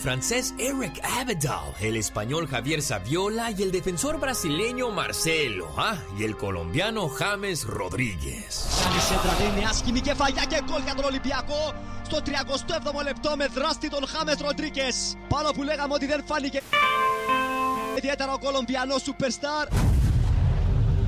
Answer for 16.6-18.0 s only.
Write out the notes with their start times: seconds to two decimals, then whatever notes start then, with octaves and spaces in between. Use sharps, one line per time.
16.73 D5
16.82 A3 C5
17.29 C4 C5
17.76 A3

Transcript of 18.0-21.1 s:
ιδιαίτερα ο Κολομβιανός Superstar.